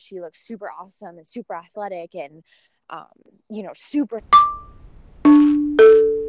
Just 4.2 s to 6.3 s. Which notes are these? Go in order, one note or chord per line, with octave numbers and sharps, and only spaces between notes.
D6
D4
A4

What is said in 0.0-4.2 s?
she looks super awesome and super athletic and um, you know super